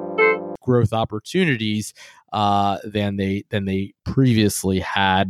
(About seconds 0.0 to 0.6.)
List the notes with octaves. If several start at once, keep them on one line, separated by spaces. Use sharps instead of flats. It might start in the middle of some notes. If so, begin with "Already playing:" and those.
Already playing: G2 F3
A4 C5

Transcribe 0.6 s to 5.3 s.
growth opportunities uh, than they than they previously had.